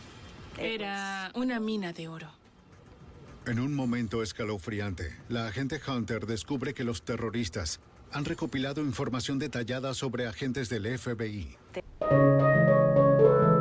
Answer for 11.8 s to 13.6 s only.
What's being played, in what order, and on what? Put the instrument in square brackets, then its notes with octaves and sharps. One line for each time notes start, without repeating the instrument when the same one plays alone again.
[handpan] D#5
C#3 C#5
D#5
E3 G#3
C#5
C#3 C#5
A4
B4
E3 G#3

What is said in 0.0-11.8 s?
Era una mina de oro. En un momento escalofriante, la agente Hunter descubre que los terroristas han recopilado información detallada sobre agentes del FBI.